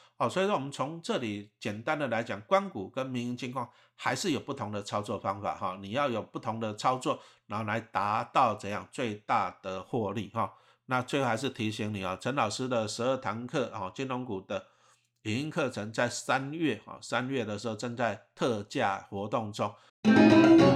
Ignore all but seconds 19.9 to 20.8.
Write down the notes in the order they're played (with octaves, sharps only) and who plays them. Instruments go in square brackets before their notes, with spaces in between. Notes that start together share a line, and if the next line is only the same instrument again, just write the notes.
[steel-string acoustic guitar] A3 C4
C#4 D#4 F4 G#4
C3 D#4 E4
F5
F#2 C3 C#5 G#5